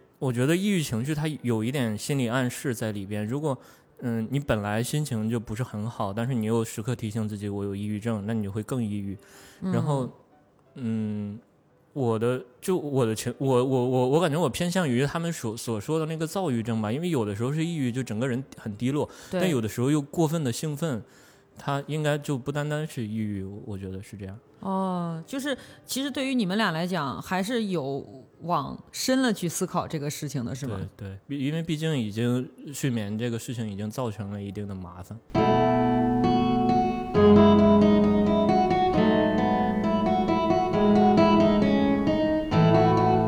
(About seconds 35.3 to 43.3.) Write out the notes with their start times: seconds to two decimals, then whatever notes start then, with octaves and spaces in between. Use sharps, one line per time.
35.35 B2 A3 E4
36.24 F#4
36.69 F#4
37.14 F#2 C#3 G#3 G#4
37.36 E4
37.59 E4
37.81 D#4
38.04 D#4
38.26 E4
38.49 F#4
38.70 F#4
38.93 G#2 F#3 A3 D#4
39.38 B3
39.84 E4
40.06 F#4
40.28 E4
40.50 F#4
40.73 A2 G#3 E4
40.95 F#4
41.17 E4
41.40 D#4
41.62 C#4
42.07 D#4
42.51 A2 E3 A3 E4
42.74 F#4
42.97 F#4